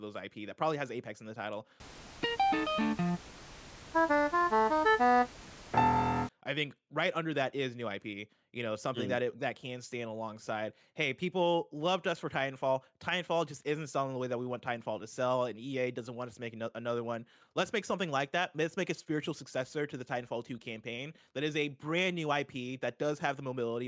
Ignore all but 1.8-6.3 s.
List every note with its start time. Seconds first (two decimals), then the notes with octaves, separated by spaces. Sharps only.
2.24 A#4
2.40 G5
2.53 D#4 A4
2.67 D#5
2.79 A3 D4
2.99 F3
3.95 E4
4.10 D4
4.33 F4
4.51 A3
4.70 D#4
4.85 A4
5.00 B3
5.74 E1 A5